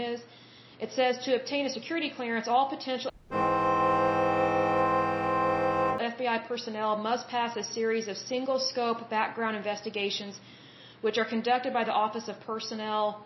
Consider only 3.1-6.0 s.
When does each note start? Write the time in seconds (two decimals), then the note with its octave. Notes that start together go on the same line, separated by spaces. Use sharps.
3.31 G#2 D#3 E3 C4 C5